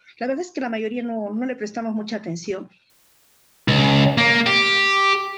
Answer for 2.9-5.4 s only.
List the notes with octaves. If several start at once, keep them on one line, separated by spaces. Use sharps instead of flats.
C#2
A#3
G4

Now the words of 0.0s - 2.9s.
La verdad es que la mayoría no, no le prestamos mucha atención